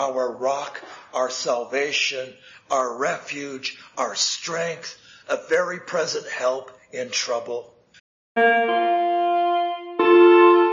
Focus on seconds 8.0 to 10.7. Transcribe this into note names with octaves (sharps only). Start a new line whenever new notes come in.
A#3
F4
F4 A4